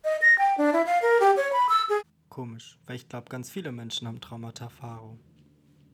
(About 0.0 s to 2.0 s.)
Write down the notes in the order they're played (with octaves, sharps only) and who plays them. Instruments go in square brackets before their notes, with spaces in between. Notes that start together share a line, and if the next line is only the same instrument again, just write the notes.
[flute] D#5
A#6
G5
D4
E4
F5
A#4
G4
C#5
B5
E6
G#4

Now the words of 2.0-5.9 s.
komisch, weil ich glaube, ganz viele Menschen haben Traumata-Erfahrung.